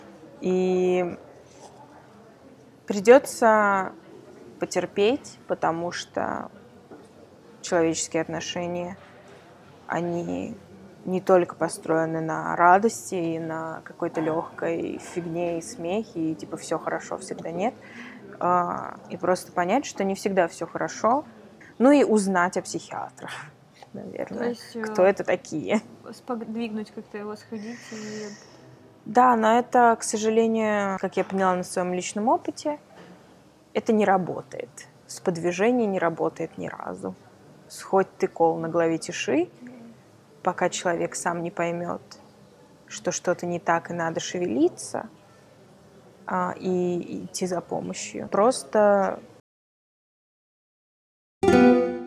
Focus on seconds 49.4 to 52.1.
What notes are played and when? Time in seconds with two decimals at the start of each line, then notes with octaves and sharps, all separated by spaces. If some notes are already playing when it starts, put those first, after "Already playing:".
51.43 G4
51.48 F4
51.53 B3